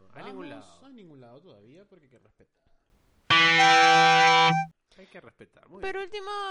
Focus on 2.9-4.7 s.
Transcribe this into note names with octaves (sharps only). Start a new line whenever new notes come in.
E3
G5